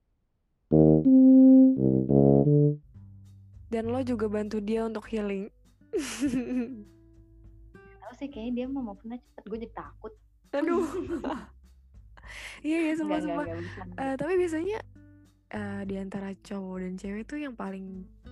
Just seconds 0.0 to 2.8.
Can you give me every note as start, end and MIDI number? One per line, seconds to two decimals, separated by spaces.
0.71 0.96 39
1.05 1.72 60
1.78 2.02 36
2.09 2.42 37
2.45 2.69 50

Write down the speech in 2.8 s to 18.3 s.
Dan lo juga bantu dia untuk healing. tahu sih kayaknya dia mau pernah cepet. Gue jadi takut. Aduh iya iya sumpah sumpah nggak bisa. Eh, tapi biasanya eh, di antara cowok dan cewek tuh yang paling